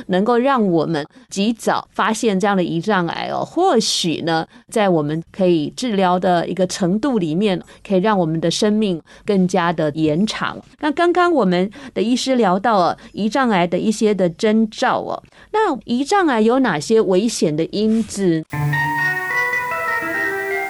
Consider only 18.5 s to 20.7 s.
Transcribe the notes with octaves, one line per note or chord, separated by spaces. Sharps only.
D3
A#5
F#4
B4
B4
E5
A#4
E4
G4
G4
F5